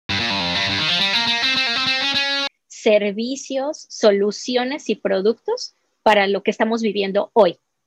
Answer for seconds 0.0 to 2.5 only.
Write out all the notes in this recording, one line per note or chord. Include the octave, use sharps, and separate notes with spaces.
G2
A#2
G2
F2
G2
G2
D#3
F3
G3
A#3
A#3
C4
C4
A#3
C4
C4
C#4
C#4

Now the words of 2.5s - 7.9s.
servicios, soluciones y productos para lo que estamos viviendo hoy.